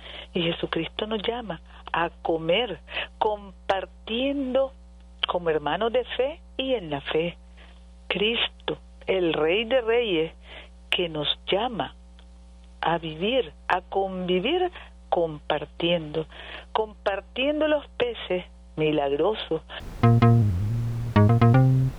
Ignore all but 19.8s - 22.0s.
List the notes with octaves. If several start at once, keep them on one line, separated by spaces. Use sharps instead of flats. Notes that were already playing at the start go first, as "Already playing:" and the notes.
A#2
A#2
G#2
F2
G#2
A#2
G#2
A#2
A#2
C3